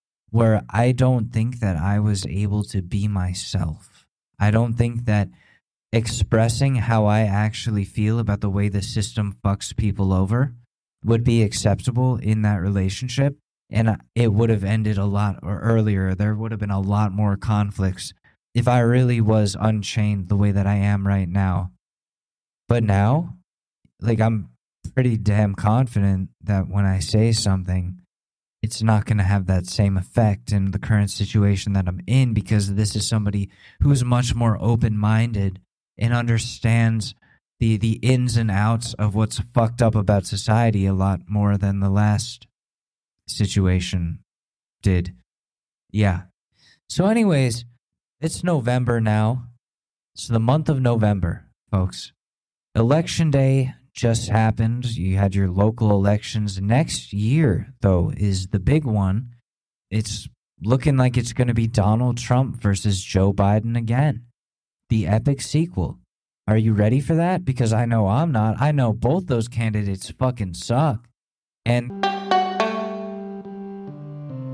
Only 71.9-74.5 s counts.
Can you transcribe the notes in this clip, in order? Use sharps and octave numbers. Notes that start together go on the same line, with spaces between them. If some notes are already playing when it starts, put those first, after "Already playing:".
Already playing: G3
G4
F#4
A3
G3
D3
C3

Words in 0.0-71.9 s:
where I don't think that I was able to be myself. I don't think that expressing how I actually feel about the way the system fucks people over would be acceptable in that relationship. And it would have ended a lot earlier. There would have been a lot more conflicts if I really was unchained the way that I am right now. But now, like, I'm pretty damn confident that when I say something, it's not going to have that same effect in the current situation that I'm in because this is somebody who's much more open minded and understands the the ins and outs of what's fucked up about society a lot more than the last situation did. Yeah. So anyways, it's November now. It's the month of November, folks. Election day just happened. You had your local elections. Next year, though, is the big one. It's looking like it's going to be Donald Trump versus Joe Biden again the epic sequel. Are you ready for that? Because I know I'm not. I know both those candidates fucking suck. And